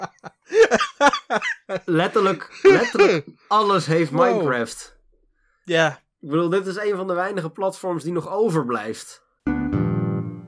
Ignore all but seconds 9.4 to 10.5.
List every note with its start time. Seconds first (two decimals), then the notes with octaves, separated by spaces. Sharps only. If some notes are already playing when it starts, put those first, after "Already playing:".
9.47 D2 B3 D4
9.73 G2 A#2 D#3 F3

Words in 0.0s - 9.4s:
letterlijk, letterlijk alles heeft Wow. Minecraft. ja, Ik bedoel, dit is een van de weinige platforms die nog overblijft.